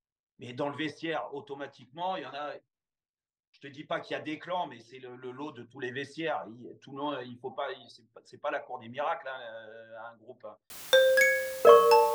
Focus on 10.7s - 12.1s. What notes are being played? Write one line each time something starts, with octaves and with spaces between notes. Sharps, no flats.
C5
G#6 C#7
A#4 D5 C#6
A5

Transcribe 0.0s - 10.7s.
Mais dans le vestiaire, automatiquement, il y en a. Je te dis pas qu'il y a des clans, mais c'est le, lot de tous les vestiaires. Il, tout le monde, il faut pas. C'est pas la cour des miracles, hein, euh, un groupe.